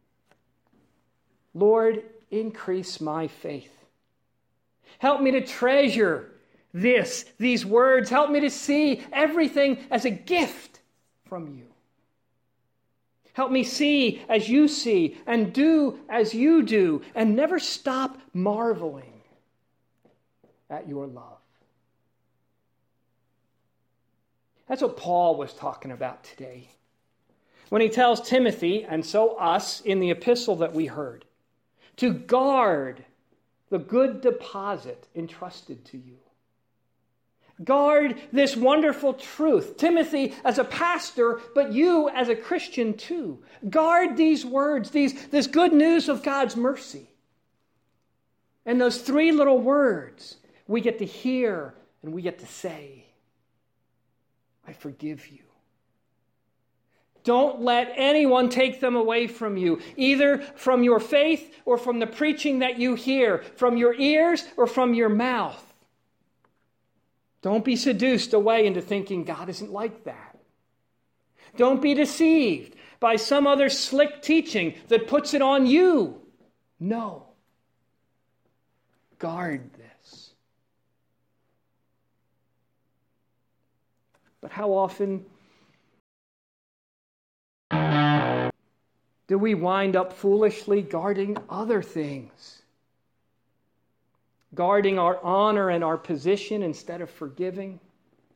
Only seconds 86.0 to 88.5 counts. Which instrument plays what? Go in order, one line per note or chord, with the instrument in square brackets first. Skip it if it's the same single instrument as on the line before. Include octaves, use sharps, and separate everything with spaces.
[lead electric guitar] D#2
D3
B1